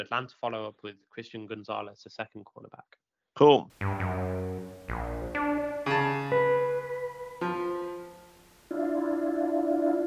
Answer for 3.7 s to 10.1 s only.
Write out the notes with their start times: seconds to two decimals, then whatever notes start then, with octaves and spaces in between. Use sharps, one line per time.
3.81 G2
4.00 F#2
4.88 A#1
5.35 D4
5.86 C#3 A5
6.32 B4
7.41 F3
8.71 D4 E4 F4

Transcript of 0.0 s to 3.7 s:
Atlanta follow up with Christian Gonzalez, the second cornerback. Cool.